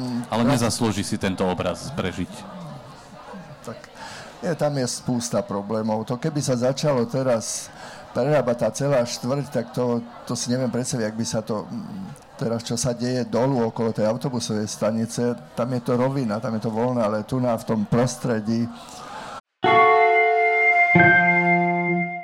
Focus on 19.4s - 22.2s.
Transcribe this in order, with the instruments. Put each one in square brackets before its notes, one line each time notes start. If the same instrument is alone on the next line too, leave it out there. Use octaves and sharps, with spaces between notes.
[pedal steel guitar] F#4 A4 C#6 [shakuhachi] F5
[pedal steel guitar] F3 G6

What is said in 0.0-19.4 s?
Ale nezaslúži si tento obraz prežiť. Tak je, tam je spústa problémov. To keby sa začalo teraz prerábať tá celá štvrť, tak to, to si neviem predstaviť, ak by sa to teraz, čo sa deje dolu okolo tej autobusovej stanice, tam je to rovina, tam je to voľné, ale tu na v tom prostredí,